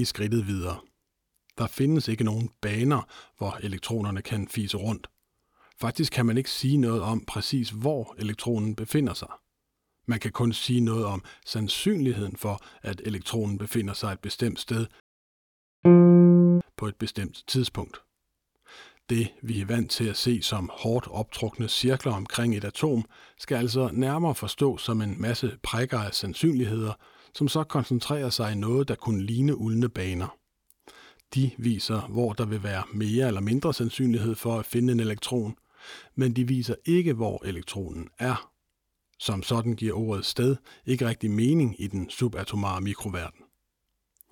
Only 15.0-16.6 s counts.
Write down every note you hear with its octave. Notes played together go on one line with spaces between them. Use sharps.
F3